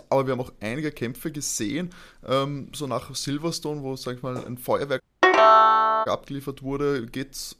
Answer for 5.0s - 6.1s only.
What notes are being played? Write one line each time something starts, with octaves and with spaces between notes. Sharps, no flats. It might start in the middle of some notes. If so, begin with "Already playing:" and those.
F#4
D3 A3 G4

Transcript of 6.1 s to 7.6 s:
abgeliefert wurde, geht